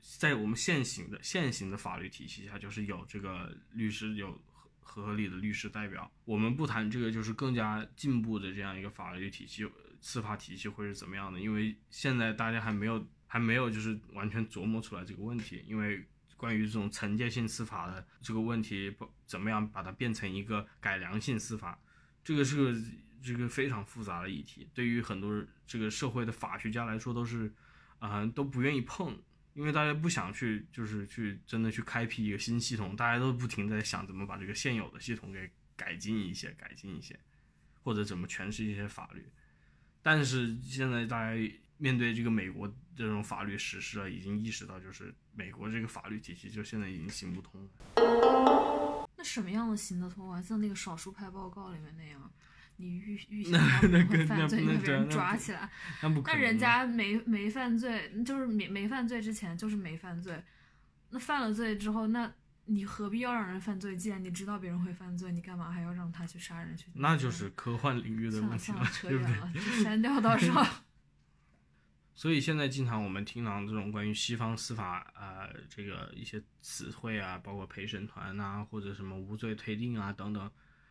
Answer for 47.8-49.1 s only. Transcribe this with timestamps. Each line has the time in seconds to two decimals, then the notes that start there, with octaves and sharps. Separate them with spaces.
47.97 A#3
48.23 C4
48.47 D4